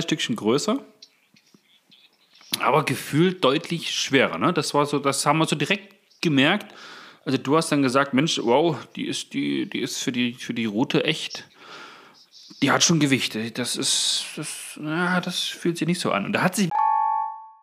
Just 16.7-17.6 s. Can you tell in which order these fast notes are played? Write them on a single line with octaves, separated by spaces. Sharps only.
G#5 A5 C#6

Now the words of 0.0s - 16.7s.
Stückchen größer, aber gefühlt deutlich schwerer. Ne? Das war so, das haben wir so direkt gemerkt. Also du hast dann gesagt, Mensch, wow, die ist, die, die ist für die, für die Route echt, die hat schon Gewicht. Das ist, das, ja, das fühlt sich nicht so an. Und da hat sich